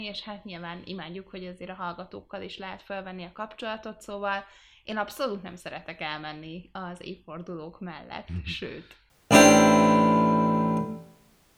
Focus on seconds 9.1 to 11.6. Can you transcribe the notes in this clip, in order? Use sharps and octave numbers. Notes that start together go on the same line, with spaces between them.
A1 D4 E4 G4 C5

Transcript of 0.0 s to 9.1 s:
és hát nyilván imádjuk, hogy azért a hallgatókkal is lehet felvenni a kapcsolatot, szóval én abszolút nem szeretek elmenni az évfordulók mellett, mhm. sőt.